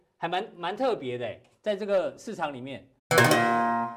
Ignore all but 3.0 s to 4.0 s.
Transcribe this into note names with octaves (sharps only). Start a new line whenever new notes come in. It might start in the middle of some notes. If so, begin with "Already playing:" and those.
E3
A#2
D#3
A#2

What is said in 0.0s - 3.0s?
还蛮蛮特别的，在这个市场里面。